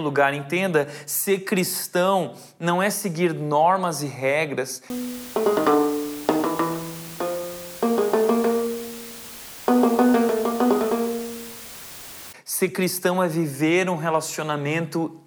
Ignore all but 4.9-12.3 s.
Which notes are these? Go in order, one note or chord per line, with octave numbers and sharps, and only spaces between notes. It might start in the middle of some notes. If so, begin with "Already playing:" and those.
Already playing: B3
A3
G#3
D#3
D3
D#3
E3
E3
F3
A#3
G#3
A3
A#3
A#3
B3
A#3
B3
A#3
A3
A#3
B3
G#3
A3
A#3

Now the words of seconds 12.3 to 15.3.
Ser cristão é viver um relacionamento